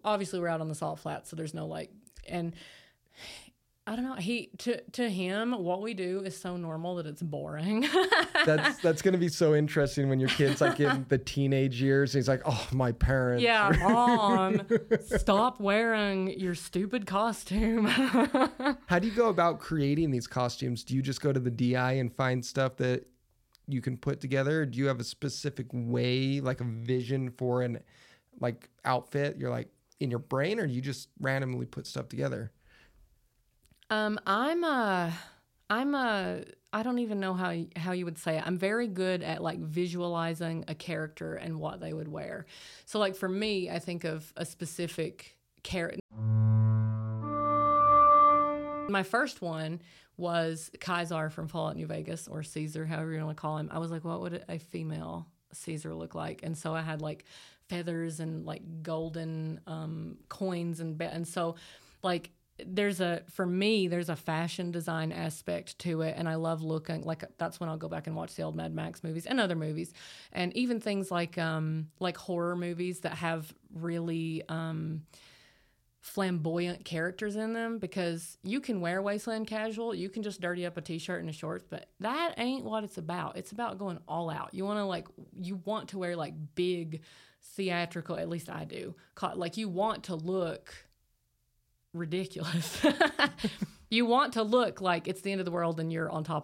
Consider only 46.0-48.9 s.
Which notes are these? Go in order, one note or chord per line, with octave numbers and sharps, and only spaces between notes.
A2
D4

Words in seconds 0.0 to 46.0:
Obviously, we're out on the salt flat, so there's no like and. I don't know. He to to him, what we do is so normal that it's boring. that's that's gonna be so interesting when your kid's like in the teenage years and he's like, Oh, my parents. yeah, mom, stop wearing your stupid costume. How do you go about creating these costumes? Do you just go to the DI and find stuff that you can put together? Do you have a specific way, like a vision for an like outfit? You're like in your brain, or you just randomly put stuff together? Um, I'm a, I'm a, I don't even know how how you would say it. I'm very good at like visualizing a character and what they would wear. So like for me, I think of a specific character.